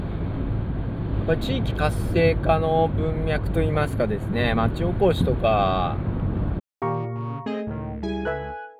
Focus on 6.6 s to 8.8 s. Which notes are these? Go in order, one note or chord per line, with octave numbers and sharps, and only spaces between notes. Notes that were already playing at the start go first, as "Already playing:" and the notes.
A#2 D#3 G4 F5 A#5 C#6
C#3
A3 C4 G#4 D#5
C#2 A2 D#3
G3 E4 G#4 G#5
A4 B4 E5 F#6